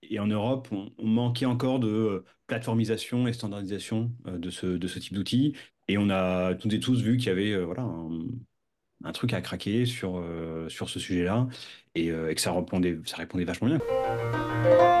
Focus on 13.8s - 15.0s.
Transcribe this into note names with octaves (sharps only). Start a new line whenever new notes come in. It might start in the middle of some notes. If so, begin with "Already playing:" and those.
Already playing: A#4
C4
A#2
A#2
A#2 D#4
A#2
F3
D#4
A#3 F4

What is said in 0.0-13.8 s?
en Europe, on, on, manquait encore de plateformisation et standardisation euh, de ce, type d'outils. Et on a toutes et tous vu qu'il y avait euh, voilà, un, truc à craquer sur, euh, ce sujet-là et, que ça répondait, ça répondait vachement bien.